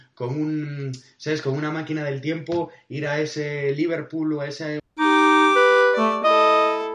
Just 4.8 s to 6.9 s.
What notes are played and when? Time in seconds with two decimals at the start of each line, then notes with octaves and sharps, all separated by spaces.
4.99 D#4 G4 D6
5.56 B4
5.94 A3 D5
6.24 E4 A4 D#5